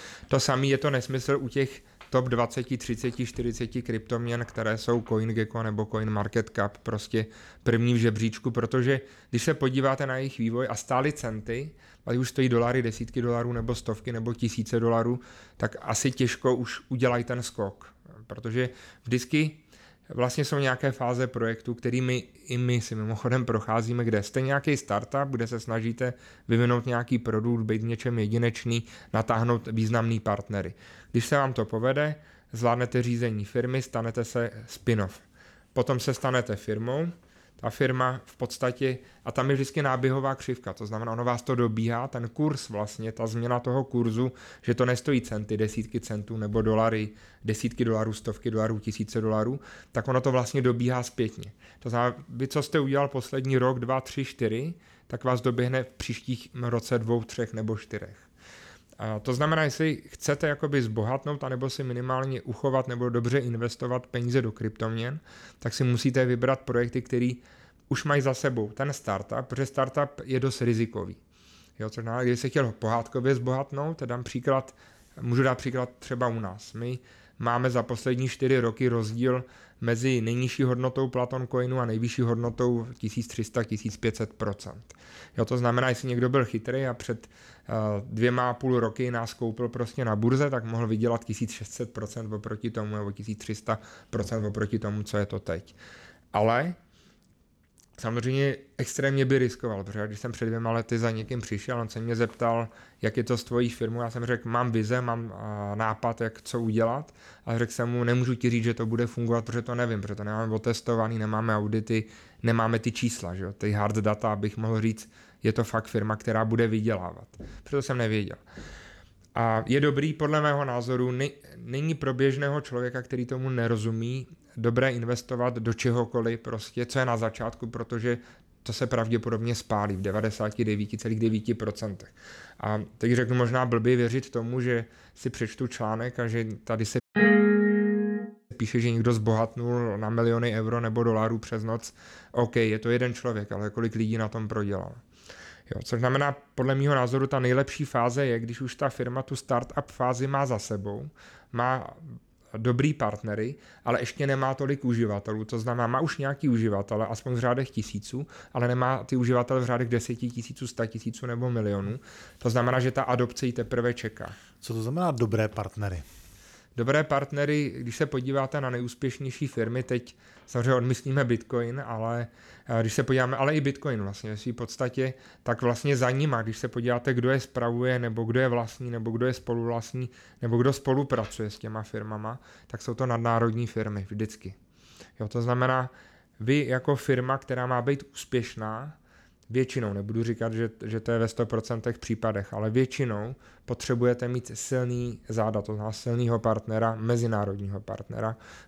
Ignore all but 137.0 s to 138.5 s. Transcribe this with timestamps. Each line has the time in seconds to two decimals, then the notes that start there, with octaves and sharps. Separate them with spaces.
137.16 G#3 A#3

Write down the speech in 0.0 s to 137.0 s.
To samé je to nesmysl u těch top 20, 30, 40 kryptoměn, které jsou CoinGecko nebo CoinMarketCap, prostě první v žebříčku, protože když se podíváte na jejich vývoj a stály centy, ať už stojí dolary, desítky dolarů nebo stovky nebo tisíce dolarů, tak asi těžko už udělají ten skok, protože vždycky vlastně jsou nějaké fáze projektu, kterými i my si mimochodem procházíme, kde jste nějaký startup, kde se snažíte vyvinout nějaký produkt, být něčem jedinečný, natáhnout významný partnery. Když se vám to povede, zvládnete řízení firmy, stanete se spin-off. Potom se stanete firmou, ta firma v podstatě, a tam je vždycky náběhová křivka, to znamená, ono vás to dobíhá, ten kurz vlastně, ta změna toho kurzu, že to nestojí centy, desítky centů nebo dolary, desítky dolarů, stovky dolarů, tisíce dolarů, tak ono to vlastně dobíhá zpětně. To znamená, vy, co jste udělal poslední rok, dva, tři, čtyři, tak vás doběhne v příštích roce dvou, třech nebo čtyřech. To znamená, jestli chcete jakoby zbohatnout, anebo si minimálně uchovat nebo dobře investovat peníze do kryptoměn, tak si musíte vybrat projekty, které už mají za sebou ten startup, protože startup je dost rizikový. Jo, co znamená, když se chtěl pohádkově zbohatnout, dám příklad, můžu dát příklad třeba u nás. My máme za poslední čtyři roky rozdíl mezi nejnižší hodnotou Platon Coinu a nejvyšší hodnotou 1300-1500%. Jo, to znamená, jestli někdo byl chytrý a před uh, dvěma a půl roky nás koupil prostě na burze, tak mohl vydělat 1600% oproti tomu nebo 1300% oproti tomu, co je to teď. Ale samozřejmě extrémně by riskoval, protože když jsem před dvěma lety za někým přišel, on se mě zeptal, jak je to s tvojí firmou, já jsem řekl, mám vize, mám nápad, jak co udělat a řekl jsem mu, nemůžu ti říct, že to bude fungovat, protože to nevím, protože to nemáme otestovaný, nemáme audity, nemáme ty čísla, že jo, ty hard data, abych mohl říct, je to fakt firma, která bude vydělávat. Proto jsem nevěděl. A je dobrý, podle mého názoru, není pro běžného člověka, který tomu nerozumí, dobré investovat do čehokoliv, prostě, co je na začátku, protože to se pravděpodobně spálí v 99,9%. A teď řeknu možná blbě věřit tomu, že si přečtu článek a že tady se